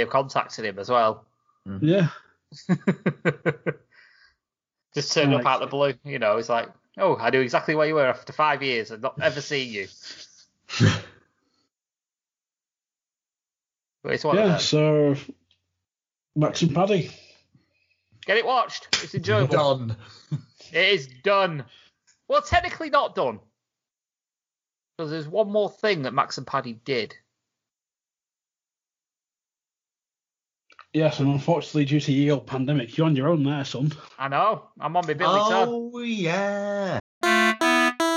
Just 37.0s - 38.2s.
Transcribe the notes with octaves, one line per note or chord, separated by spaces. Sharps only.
A3 F4
B3 E4
E4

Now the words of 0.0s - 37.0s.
of contacting him as well. Yeah. Just turned up out of the blue, you know. It's like, oh, I knew exactly where you were after five years and not ever seen you. but it's one yeah, so Max and Paddy. Get it watched. It's enjoyable. Done. It is done. Well, technically not done. Because there's one more thing that Max and Paddy did. Yes, and unfortunately, due to the old pandemic, you're on your own there, son. I know. I'm on my Billy Todd. Oh, yeah.